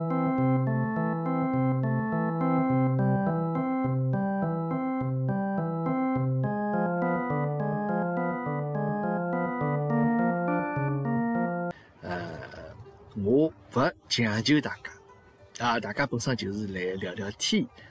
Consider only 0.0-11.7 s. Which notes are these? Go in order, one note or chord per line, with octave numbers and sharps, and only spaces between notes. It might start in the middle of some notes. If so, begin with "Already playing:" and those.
Already playing: E3
C4
C3
A3
E3
C4
C3
A3
E3
C4
C3
G3
E3
C4
C3
G3
E3
C4
C3
G3
E3
C4
C3
G#3
F3
B3
D3
G#3
F3
B3
D3
G#3
F3
B3
D3
A#3
F3
D4
C#3
A#3
F3